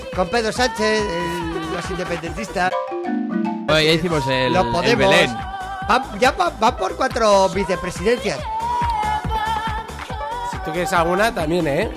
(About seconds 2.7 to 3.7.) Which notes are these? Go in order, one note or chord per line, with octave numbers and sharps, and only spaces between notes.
C5 D5 F5 B5 C6 D6
F4 G5
A3 B3 D4 F5 F#5
F#3 G3 A3 E4
F5 G#5 A5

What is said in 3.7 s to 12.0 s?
Bueno, ya hicimos el- los el Podemos. Belén. Va- ya va, va por cuatro vicepresidencias. Tú quieres alguna, también, ¿eh?